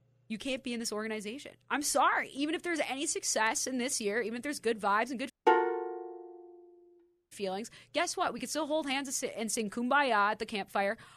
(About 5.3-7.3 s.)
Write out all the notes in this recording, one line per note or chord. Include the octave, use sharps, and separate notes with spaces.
F4 F#4 A4 A#4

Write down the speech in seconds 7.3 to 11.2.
feelings, guess what? We can still hold hands and sing Kumbaya at the campfire